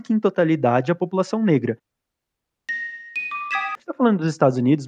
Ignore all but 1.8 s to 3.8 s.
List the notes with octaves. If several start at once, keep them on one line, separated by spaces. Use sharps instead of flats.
A#6
D#7
D6
G5 D#6 G#6 B6 E7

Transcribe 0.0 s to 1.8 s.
que em totalidade a população negra.